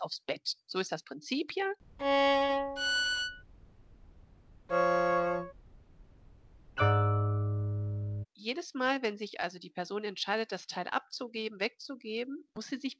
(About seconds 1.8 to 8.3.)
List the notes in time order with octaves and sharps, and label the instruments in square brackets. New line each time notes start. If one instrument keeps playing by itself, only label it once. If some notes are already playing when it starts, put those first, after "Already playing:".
[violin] C#4
F#6
[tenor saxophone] F3 [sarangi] C#5
[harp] G#2 D5 D6 E6 F#6 E7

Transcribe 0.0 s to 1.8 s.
aufs Bett. So ist das Prinzip ja.